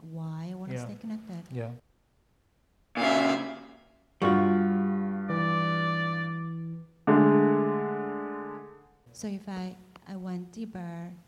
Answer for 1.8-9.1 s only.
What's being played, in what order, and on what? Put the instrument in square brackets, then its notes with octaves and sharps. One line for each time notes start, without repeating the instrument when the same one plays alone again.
[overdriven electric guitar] A#2 C#3 [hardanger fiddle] E5 F5
[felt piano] G2 F4 C#6 [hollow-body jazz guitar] G3 F#4
[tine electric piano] E3 [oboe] D5
[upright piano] D3 G#3 A3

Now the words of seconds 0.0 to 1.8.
why I want to yeah. stay connected? Yeah.